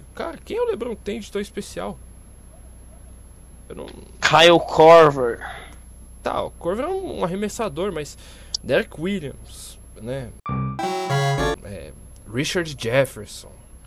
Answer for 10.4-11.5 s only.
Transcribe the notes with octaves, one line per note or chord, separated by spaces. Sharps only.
C2 D6
F#3 E4 G5
C#3 C#5 F5 B5
G#1 C#4 F4 A4 C#5 D5